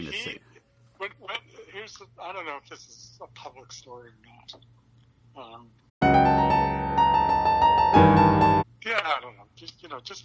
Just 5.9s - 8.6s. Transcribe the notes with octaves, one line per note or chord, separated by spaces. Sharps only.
C#2 C#3 F#3 F#5
G5
A5
A#5
A5
A#5
A5
A5
A5
A#5
A5
A1 G2 D#3 G3 G#5
A5
A5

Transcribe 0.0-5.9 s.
He, say? When, when, here's the, I don't know if this is a public story or not. Um,